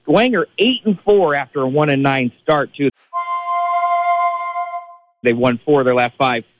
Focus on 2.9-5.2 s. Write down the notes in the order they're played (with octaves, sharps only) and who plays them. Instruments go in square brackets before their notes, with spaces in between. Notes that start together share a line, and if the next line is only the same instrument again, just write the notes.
[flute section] F5 C6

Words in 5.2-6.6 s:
They won four of their last five.